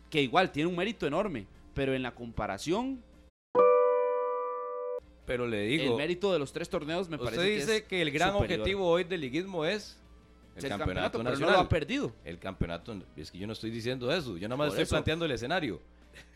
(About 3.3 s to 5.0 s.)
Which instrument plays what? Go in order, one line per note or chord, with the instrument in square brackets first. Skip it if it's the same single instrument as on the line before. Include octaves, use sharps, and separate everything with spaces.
[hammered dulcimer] B4 D5